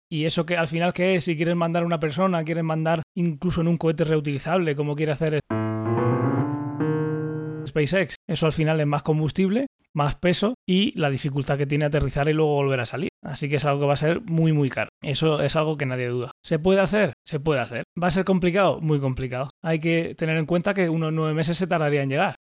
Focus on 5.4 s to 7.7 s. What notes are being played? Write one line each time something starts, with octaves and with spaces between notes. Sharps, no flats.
A2
A#2
B2
C3
C#3
D3
D#3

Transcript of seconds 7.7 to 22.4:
SpaceX, eso al final es más combustible, más peso y la dificultad que tiene aterrizar y luego volver a salir. Así que es algo que va a ser muy muy caro. Eso es algo que nadie duda. ¿Se puede hacer? Se puede hacer. ¿Va a ser complicado? Muy complicado. Hay que tener en cuenta que unos nueve meses se tardaría en llegar.